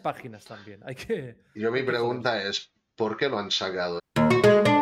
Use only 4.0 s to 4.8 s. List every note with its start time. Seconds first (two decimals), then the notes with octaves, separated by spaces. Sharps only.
4.16 D#2
4.30 F#4
4.44 G#3
4.65 D4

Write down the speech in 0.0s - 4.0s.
páginas también. Hay que. Yo mi pregunta es, ¿por qué lo han sacado?